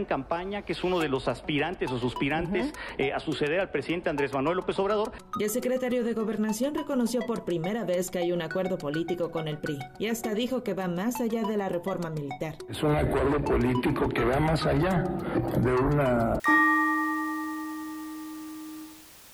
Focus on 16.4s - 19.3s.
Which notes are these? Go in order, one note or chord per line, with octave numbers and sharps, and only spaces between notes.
D#4 A5 D6 A#6